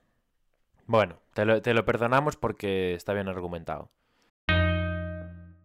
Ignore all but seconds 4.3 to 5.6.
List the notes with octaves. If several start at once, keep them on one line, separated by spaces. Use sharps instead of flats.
F2 D#4